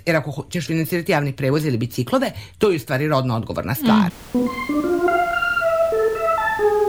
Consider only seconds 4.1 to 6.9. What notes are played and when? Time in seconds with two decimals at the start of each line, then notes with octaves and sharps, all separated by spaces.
4.34 B3
4.46 C6
4.69 D4
4.84 F4
5.08 F5
5.33 F6
5.60 E5
5.92 A4
6.15 E5
6.38 A5
6.59 G#4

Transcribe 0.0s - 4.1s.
Jer ako ćeš finansirati javni prevoz ili biciklove, to je u stvari rodno odgovorna stvar.